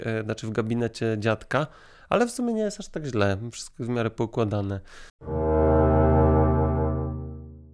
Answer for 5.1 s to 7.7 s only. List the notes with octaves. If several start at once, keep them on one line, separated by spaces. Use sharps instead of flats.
D#2 C3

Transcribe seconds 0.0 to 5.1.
e, znaczy w gabinecie dziadka, ale w sumie nie jest aż tak źle, wszystko w miarę poukładane.